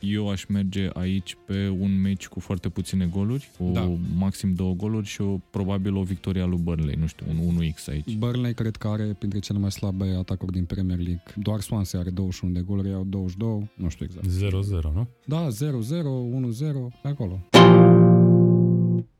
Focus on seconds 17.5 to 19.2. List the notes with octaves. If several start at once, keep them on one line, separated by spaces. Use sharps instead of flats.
A#2 E3 F3 G4 D#5 C6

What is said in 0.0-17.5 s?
Eu aș merge aici pe un meci cu foarte puține goluri, cu da. maxim două goluri și o, probabil o victorie a lui Burnley, nu știu, un 1x aici. Burnley cred că are printre cele mai slabe atacuri din Premier League. Doar Swansea are 21 de goluri, au 22, nu știu exact. 0-0, nu? Da, 0-0, 1-0, pe acolo.